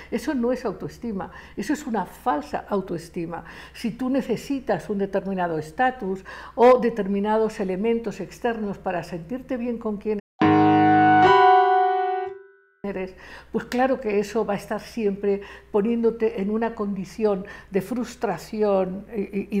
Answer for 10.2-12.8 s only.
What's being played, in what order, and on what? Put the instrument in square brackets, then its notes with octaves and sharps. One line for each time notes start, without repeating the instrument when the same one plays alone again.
[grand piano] G#2 D#3 [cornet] F#5
[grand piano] F#4 G4 B5